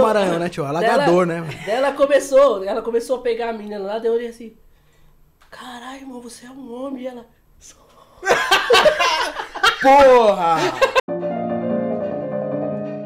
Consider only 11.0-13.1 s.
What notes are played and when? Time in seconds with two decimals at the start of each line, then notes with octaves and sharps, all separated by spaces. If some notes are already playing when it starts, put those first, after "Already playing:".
11.08 F3 D5
11.22 D5
11.29 A#2 F5
11.36 D#5
11.49 A#2 D5
11.62 C5
11.70 G#3 D5
11.91 G#3 D#5
12.00 D5
12.11 D3 D5
12.21 C5
12.31 G#3 D5
12.41 D#5
12.52 D3 D5
12.62 D#5
12.72 G#3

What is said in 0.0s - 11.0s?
Maranhão, né, tio? Alagador, Daí ela- né? Daí ela começou, ela começou a pegar a menina lá, daí eu olhei assim. Caralho, irmão, você é um homem. E ela. Porra!